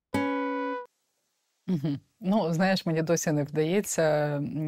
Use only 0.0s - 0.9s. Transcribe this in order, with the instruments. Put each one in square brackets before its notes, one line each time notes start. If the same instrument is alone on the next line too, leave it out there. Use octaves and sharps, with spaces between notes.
[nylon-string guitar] C#4 [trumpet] B4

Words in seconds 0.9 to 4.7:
Угу. Ну, знаєш, мені досі не вдається